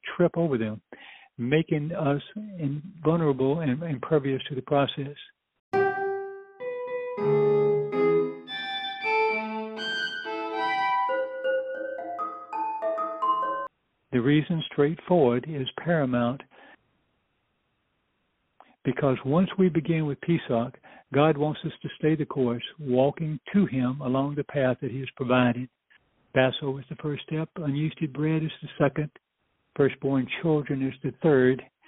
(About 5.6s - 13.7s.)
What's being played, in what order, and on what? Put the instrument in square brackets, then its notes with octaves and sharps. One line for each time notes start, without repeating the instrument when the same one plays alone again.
[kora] G4
[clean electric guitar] B4
B4
[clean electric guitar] D3 G3 A3 [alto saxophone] G#4
[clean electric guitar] E3 C4 [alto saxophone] G#4
[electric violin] G5 A6
A4 D7
A3
F#6 G6
E4 A4
G5 B5
[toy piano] C5
C5
C#5
F5
D#6
A5
E5
D#6
C6
C#5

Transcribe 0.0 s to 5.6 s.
trip over them, making us vulnerable and impervious to the process.